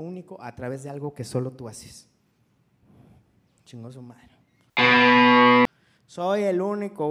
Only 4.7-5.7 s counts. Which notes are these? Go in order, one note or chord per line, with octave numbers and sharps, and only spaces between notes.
B2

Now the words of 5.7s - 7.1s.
Soy el único,